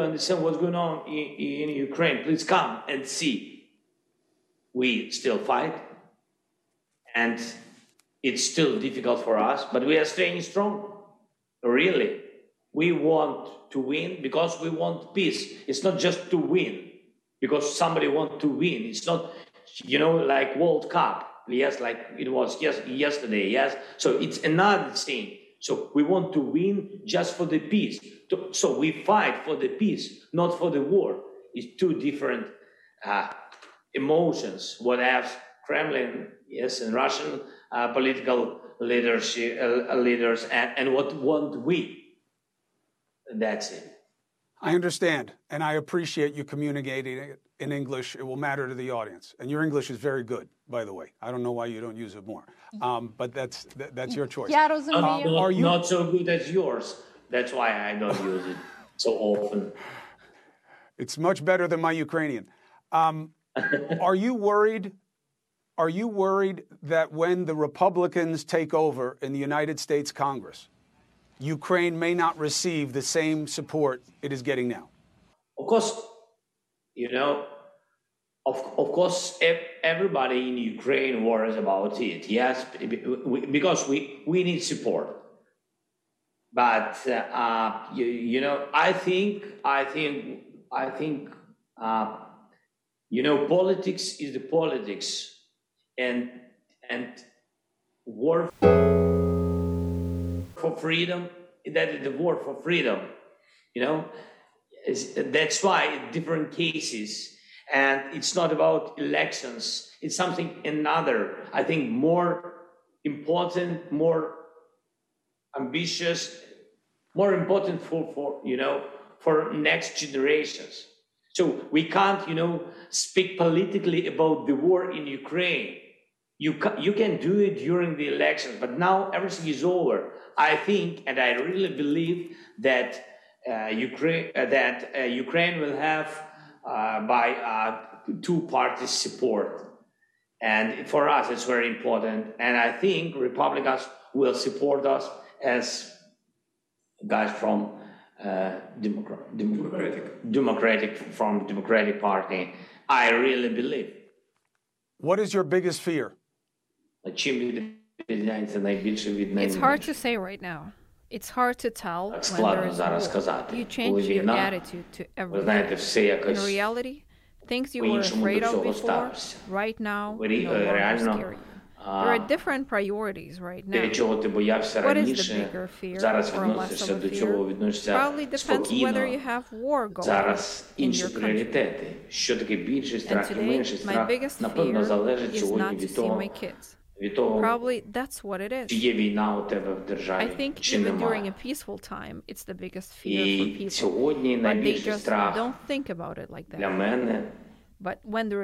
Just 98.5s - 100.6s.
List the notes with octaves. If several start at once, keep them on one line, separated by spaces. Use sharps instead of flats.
F2 G#4 B4 C#5 E5 G5